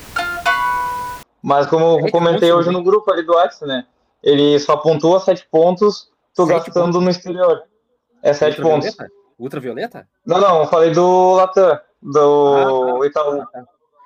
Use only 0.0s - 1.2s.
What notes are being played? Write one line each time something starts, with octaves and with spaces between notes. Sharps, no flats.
F4 F6
B4 F5 B5 C#6